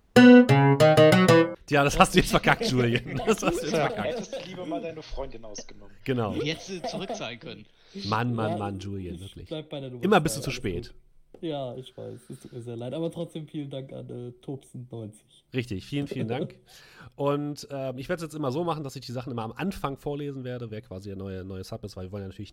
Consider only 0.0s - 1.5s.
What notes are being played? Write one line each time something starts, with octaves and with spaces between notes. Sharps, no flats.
B3
C#3
D#3
D#3
F#3
E3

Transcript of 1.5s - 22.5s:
Tja, das hast du jetzt verkackt, Julian. Das hast du jetzt verkackt. Du hättest lieber mal deine Freundin ausgenommen. Genau. Jetzt äh, zurückzahlen können. Mann, Mann, Mann, Julian, wirklich. Immer bist du zu spät. Ja, ich weiß, es tut mir sehr leid. Aber trotzdem vielen Dank an äh, Tobsen90. Richtig, vielen, vielen Dank. Und äh, ich werde es jetzt immer so machen, dass ich die Sachen immer am Anfang vorlesen werde, wer quasi der neue, neue Sub ist, weil wir wollen ja natürlich